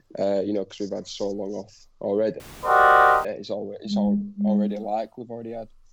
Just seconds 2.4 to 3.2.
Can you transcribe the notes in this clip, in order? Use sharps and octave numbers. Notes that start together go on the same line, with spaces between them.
F#4 G4 A#4 C5 D5 D#5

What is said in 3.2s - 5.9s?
It's already it's all, already like we've already had